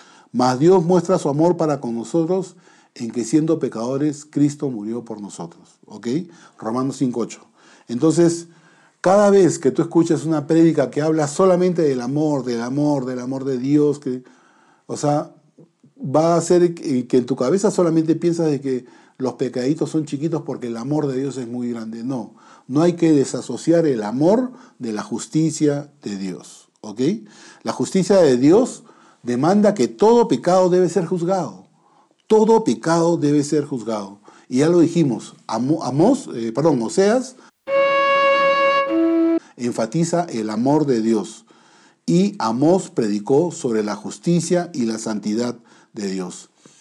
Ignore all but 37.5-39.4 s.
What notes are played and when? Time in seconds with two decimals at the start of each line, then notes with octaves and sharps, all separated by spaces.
37.70 C#5
38.90 E4